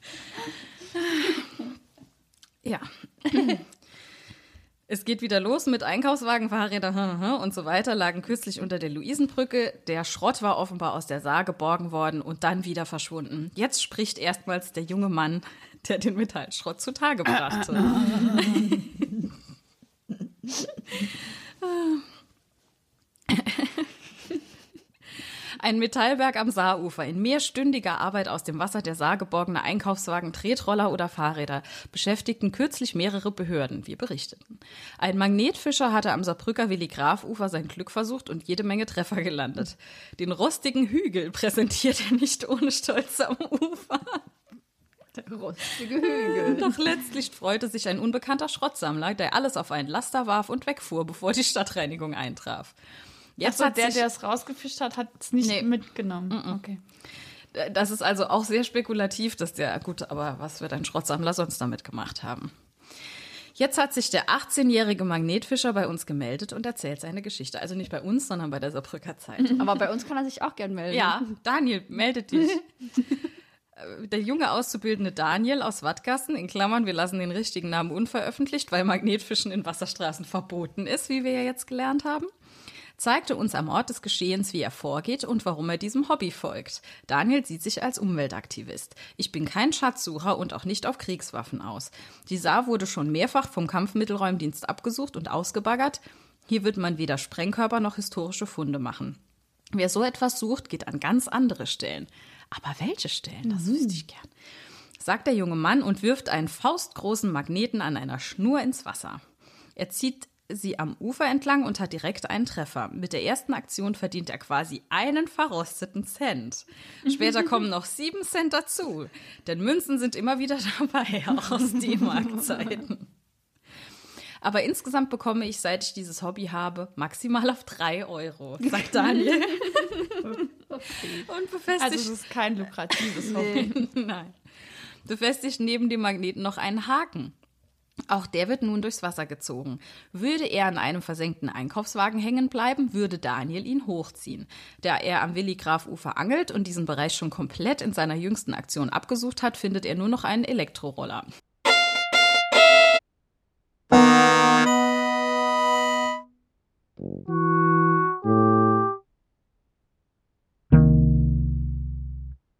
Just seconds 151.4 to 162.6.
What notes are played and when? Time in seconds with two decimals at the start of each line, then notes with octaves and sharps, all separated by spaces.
151.65 F5
152.13 F5
152.52 E5 F5
153.92 D#3 A#3 B3
154.66 D#5 B5
156.98 F#1
157.28 E3 F#4
158.25 A2 G4
160.72 C2 D#3 A#3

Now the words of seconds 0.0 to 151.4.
ja. Es geht wieder los mit Einkaufswagen, Fahrräder und so weiter, lagen kürzlich unter der Luisenbrücke. Der Schrott war offenbar aus der Saar geborgen worden und dann wieder verschwunden. Jetzt spricht erstmals der junge Mann, der den Metallschrott zutage brachte. Ein Metallberg am Saarufer, in mehrstündiger Arbeit aus dem Wasser der Saar geborgene Einkaufswagen, Tretroller oder Fahrräder beschäftigten kürzlich mehrere Behörden, wir berichteten. Ein Magnetfischer hatte am Saarbrücker Willi Graf Ufer sein Glück versucht und jede Menge Treffer gelandet. Den rostigen Hügel präsentiert er nicht ohne Stolz am Ufer. Rustige Hügel. Doch letztlich freute sich ein unbekannter Schrottsammler, der alles auf einen Laster warf und wegfuhr, bevor die Stadtreinigung eintraf. Jetzt Also hat der, der es rausgefischt hat, hat es nicht Nee. mitgenommen. Okay. das ist also auch sehr spekulativ, dass der, gut, aber was wird ein Schrottsammler sonst damit gemacht haben? Jetzt hat sich der 18-jährige Magnetfischer bei uns gemeldet und erzählt seine Geschichte. Also nicht bei uns, sondern bei der Saarbrücker Zeit. Aber bei uns kann er sich auch gern melden. Ja, Daniel, meldet dich. Äh, Der junge Auszubildende Daniel aus Wattgassen, in Klammern, wir lassen den richtigen Namen unveröffentlicht, weil Magnetfischen in Wasserstraßen verboten ist, wie wir ja jetzt gelernt haben, zeigte uns am Ort des Geschehens, wie er vorgeht und warum er diesem Hobby folgt. Daniel sieht sich als Umweltaktivist. Ich bin kein Schatzsucher und auch nicht auf Kriegswaffen aus. Die Saar wurde schon mehrfach vom Kampfmittelräumdienst abgesucht und ausgebaggert. Hier wird man weder Sprengkörper noch historische Funde machen. Wer so etwas sucht, geht an ganz andere Stellen. Aber welche Stellen? Das wüsste ich gern. Sagt der junge Mann und wirft einen faustgroßen Magneten an einer Schnur ins Wasser. Er zieht sie am Ufer entlang und hat direkt einen Treffer. Mit der ersten Aktion verdient er quasi einen verrosteten Cent. Später kommen noch sieben Cent dazu. Denn Münzen sind immer wieder dabei, auch aus D-Mark-Zeiten. Aber insgesamt bekomme ich, seit ich dieses Hobby habe, maximal auf drei Euro, sagt Daniel. Und befestigt. Also es ist kein lukratives Hobby. Nein. Befestigt neben dem Magneten noch einen Haken. Auch der wird nun durchs Wasser gezogen. Würde er an einem versenkten Einkaufswagen hängen bleiben, würde Daniel ihn hochziehen. Da er am Willi Graf Ufer angelt und diesen Bereich schon komplett in seiner jüngsten Aktion abgesucht hat, findet er nur noch einen Elektroroller,